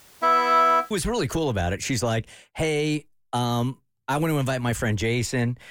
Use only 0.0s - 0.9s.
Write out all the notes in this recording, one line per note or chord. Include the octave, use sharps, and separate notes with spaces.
B3 E4 E5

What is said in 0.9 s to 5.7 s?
was really cool about it. She's like, hey, um, I want to invite my friend Jason.